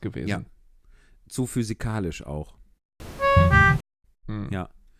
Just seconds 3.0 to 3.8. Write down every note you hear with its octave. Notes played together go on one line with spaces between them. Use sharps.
C#5
F2 D#3 F3
D#2 G#2 C3 G4
E1 D3